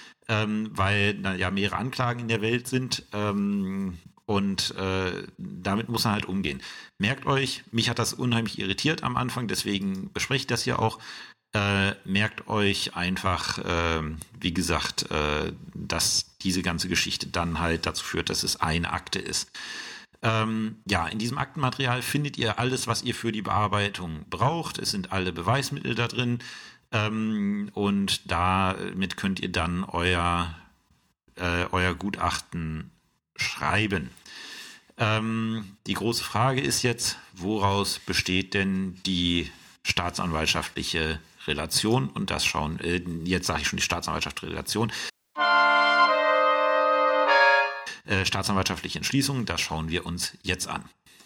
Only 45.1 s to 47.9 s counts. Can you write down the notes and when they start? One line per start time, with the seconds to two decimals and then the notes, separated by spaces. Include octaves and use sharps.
45.38 A3 D4 F5 C6
46.07 D4 C5 D#5
47.26 G#4 C#5 D5 F5 G#5 A#5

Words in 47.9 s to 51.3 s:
äh, staatsanwaltschaftliche Entschließung, das schauen wir uns jetzt an.